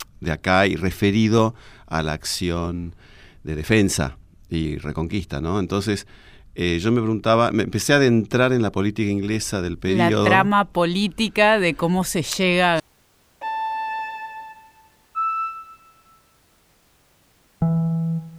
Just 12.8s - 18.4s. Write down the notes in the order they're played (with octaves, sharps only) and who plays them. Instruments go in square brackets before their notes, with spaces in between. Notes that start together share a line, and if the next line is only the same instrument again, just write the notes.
[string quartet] A5
[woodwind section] E6
[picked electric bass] E3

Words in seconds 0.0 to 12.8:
de acá y referido a la acción de defensa y reconquista, ¿no? Entonces, eh, yo me preguntaba, me empecé a adentrar en la política inglesa del periodo. La trama política de cómo se llega.